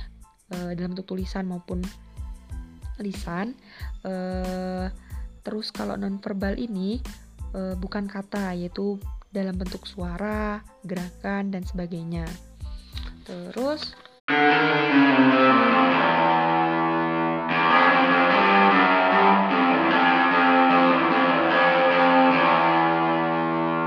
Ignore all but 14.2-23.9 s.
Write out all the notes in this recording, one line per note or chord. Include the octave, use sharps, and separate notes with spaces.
D3
D#3
D3
C#3
C3
C3
A#2
F2
E2
E2
F2
F2
F2
G2
F#2
G2
F2
E2
F2
F2
F2
E2
F2
E2
F2
F2
E2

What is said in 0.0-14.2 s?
e, dalam bentuk tulisan maupun lisan. E, terus kalau nonverbal ini e, bukan kata yaitu dalam bentuk suara, gerakan, dan sebagainya. Terus